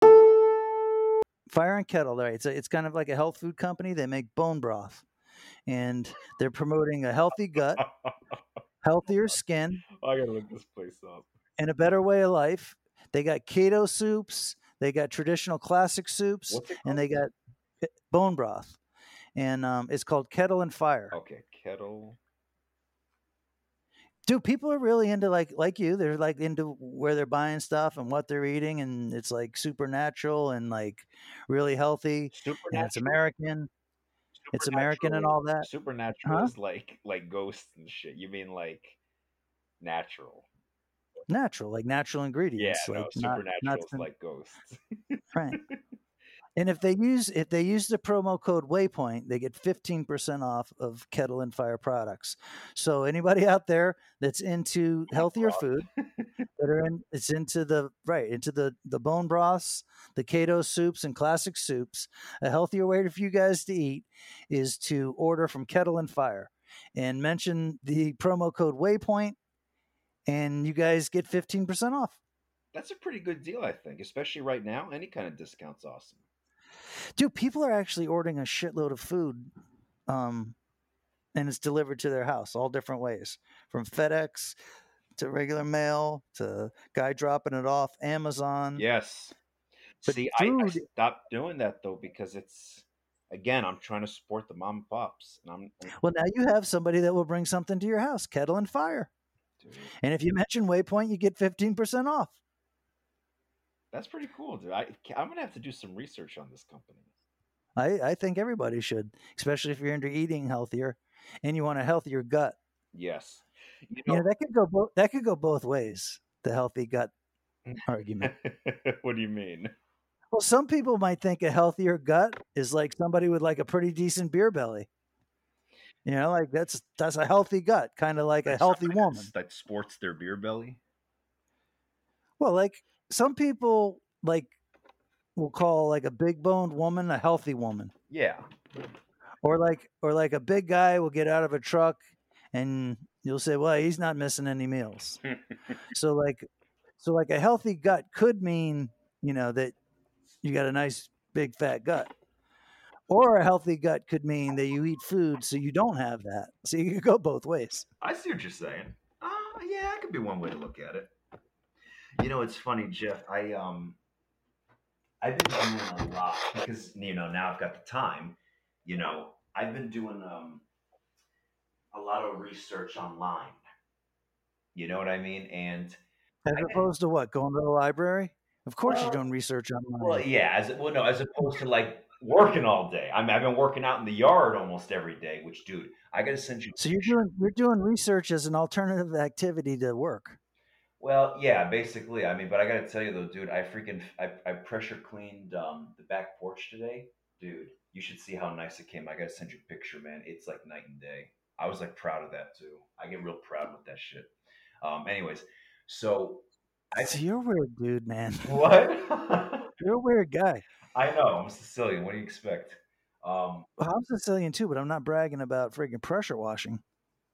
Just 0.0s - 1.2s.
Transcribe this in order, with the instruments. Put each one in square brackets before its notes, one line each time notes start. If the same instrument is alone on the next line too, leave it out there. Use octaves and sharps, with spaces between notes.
[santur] A4